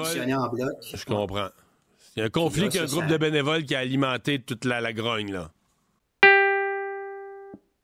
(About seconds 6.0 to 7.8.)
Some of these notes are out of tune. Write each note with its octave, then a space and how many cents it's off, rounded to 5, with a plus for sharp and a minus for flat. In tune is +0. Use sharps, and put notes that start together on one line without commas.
G4 +10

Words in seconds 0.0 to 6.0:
en bloc. Je comprends. Il y a un conflit qu'un groupe de bénévoles qui a alimenté toute la, la grogne, là.